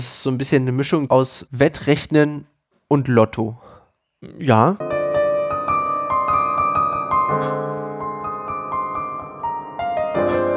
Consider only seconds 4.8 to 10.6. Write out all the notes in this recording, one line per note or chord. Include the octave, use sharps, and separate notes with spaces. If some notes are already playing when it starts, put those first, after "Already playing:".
Already playing: D3 F3 C4 D#5
D5
D5
D#6
D6
C6
D#6
D6
D6
D#6
D6
C6
D3 G#3 C4
C6
D#6
D6
C6
D6
D6
A#5
F5
D#5
G2 F3 G#3 C4 D5
D5
C5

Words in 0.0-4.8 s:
es ist so ein bisschen eine Mischung aus Wettrechnen und Lotto. Ja,